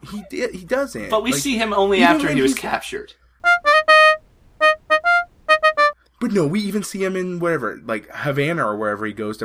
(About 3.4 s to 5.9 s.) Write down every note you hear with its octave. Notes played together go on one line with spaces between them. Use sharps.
F5
D5
D#5
D#5
D#5
D#5
F5
D#5
D#5
D5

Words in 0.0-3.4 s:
He. He doesn't. but we Like, see him only after he was captured.